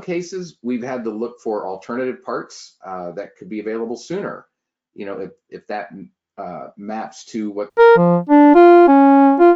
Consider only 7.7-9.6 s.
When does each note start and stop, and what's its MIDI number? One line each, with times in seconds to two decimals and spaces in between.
7.79 7.97 70
7.98 8.17 53
8.30 8.51 62
8.55 8.83 65
8.88 9.34 61
9.40 9.51 65